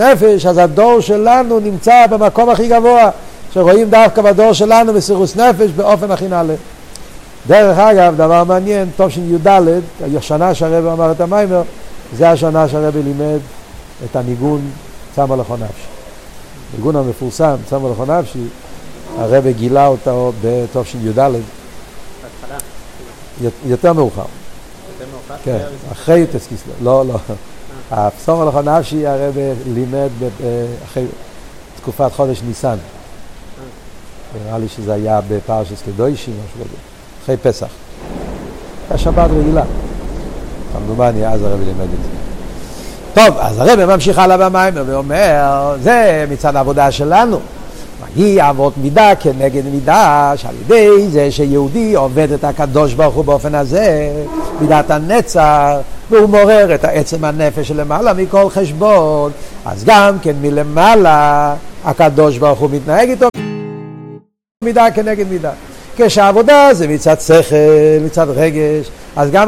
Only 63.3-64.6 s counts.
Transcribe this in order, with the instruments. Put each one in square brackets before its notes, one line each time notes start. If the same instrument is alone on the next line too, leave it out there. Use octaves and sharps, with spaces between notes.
[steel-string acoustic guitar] B2 D#3 G#3 G#4 A5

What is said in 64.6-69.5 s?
מידה כנגד מידה. כשהעבודה זה מצד שכל, מצד רגש, אז גם